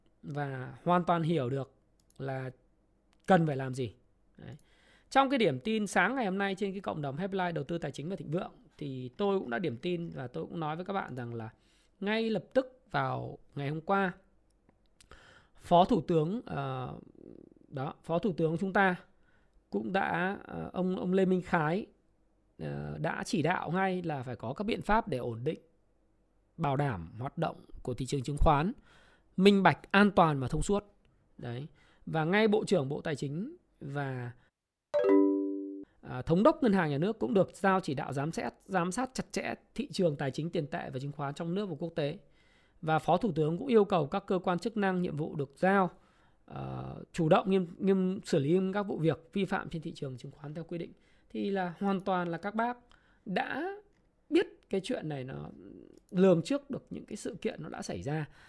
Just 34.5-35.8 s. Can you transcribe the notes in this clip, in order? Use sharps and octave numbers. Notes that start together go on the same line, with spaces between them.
D5
B4
G4
D4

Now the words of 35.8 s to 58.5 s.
À, thống đốc ngân hàng nhà nước cũng được giao chỉ đạo giám sát giám sát chặt chẽ thị trường tài chính tiền tệ và chứng khoán trong nước và quốc tế. Và phó thủ tướng cũng yêu cầu các cơ quan chức năng nhiệm vụ được giao uh, chủ động nghiêm nghiêm xử lý các vụ việc vi phạm trên thị trường chứng khoán theo quy định. Thì là hoàn toàn là các bác đã biết cái chuyện này nó lường trước được những cái sự kiện nó đã xảy ra